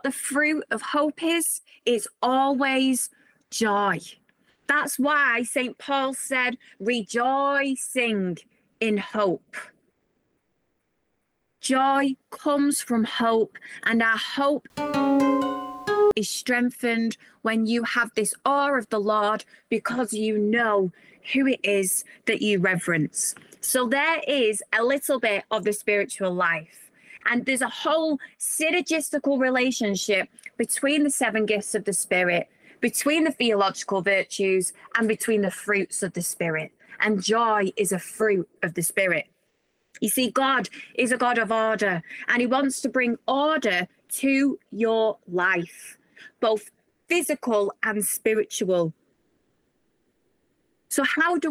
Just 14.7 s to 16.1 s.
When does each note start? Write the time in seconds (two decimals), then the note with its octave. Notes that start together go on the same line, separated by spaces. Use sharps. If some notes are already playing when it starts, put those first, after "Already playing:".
14.77 D4
14.94 C#4
15.20 C5
15.41 F#5
15.87 G#4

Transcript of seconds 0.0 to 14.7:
the fruit of hope is? It's always joy. That's why St. Paul said, rejoicing in hope. Joy comes from hope, and our hope